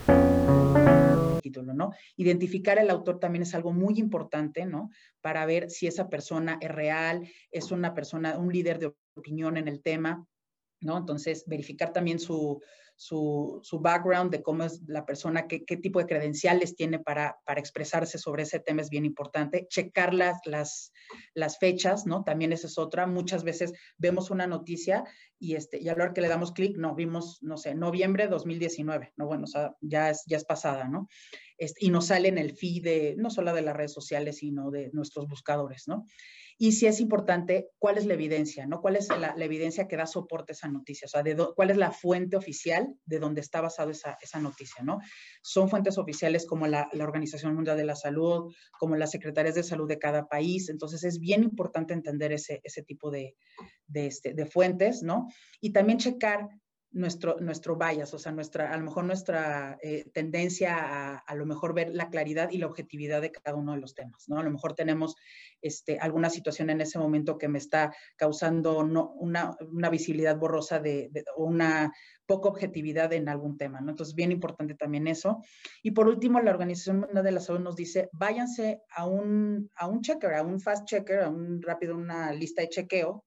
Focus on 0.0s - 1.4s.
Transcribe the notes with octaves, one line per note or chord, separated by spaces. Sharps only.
F2 B3 C#4
C#3
D4
E3 B3 C#4